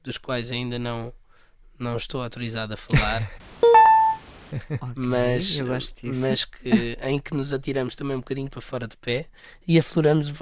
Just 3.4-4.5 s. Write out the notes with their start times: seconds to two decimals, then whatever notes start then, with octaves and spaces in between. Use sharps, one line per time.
3.63 A#4
3.74 A5
3.86 A5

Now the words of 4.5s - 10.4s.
okay, mas, mas que, em que nos atiramos também um bocadinho para fora de pé e afloramos